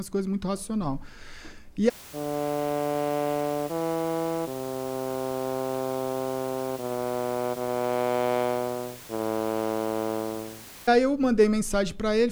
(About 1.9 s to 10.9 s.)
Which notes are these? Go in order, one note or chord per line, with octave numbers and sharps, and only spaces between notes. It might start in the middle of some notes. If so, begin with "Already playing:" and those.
D3
E3
C3
B2
B2
A2